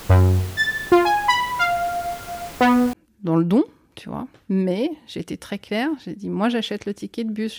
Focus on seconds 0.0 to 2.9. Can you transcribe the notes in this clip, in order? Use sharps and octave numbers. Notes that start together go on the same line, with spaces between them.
F#2
A6
F4
G#5
B5
F5
B3